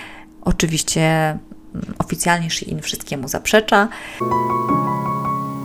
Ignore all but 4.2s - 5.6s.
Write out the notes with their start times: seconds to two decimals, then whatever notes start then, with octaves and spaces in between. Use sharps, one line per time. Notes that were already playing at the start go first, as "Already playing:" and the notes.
Already playing: B2 A3 F4 C#6
4.31 B5
4.50 C#6
4.69 C#3 F3 G#3 C#4 C#6
4.87 B5
5.06 C#6
5.25 C#6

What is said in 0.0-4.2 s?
Oczywiście mm, oficjalnie Shein wszystkiemu zaprzecza,